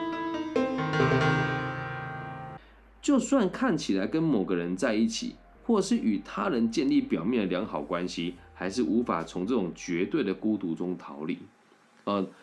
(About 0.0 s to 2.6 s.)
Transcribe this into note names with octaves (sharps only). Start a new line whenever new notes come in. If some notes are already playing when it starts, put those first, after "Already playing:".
Already playing: D#4 E4
E4
D#4
C4
D#3
D#3
C3
C3
D#3